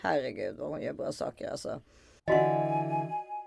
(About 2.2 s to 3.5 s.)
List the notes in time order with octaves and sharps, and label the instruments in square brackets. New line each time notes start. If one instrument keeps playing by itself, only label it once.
[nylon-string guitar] D3 E3 [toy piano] F4 F#4 D#5 [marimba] D5 F#5 [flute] G#5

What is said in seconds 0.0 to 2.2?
Herregud vad hon gör bra saker alltså.